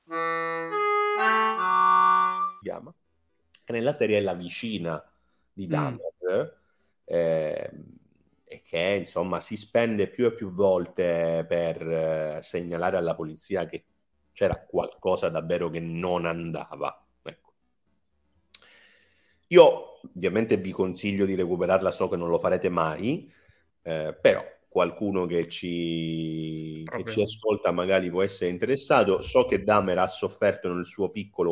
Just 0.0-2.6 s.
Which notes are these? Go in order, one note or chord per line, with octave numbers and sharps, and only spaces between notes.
E3
G#4
A3 G4
F#3 D6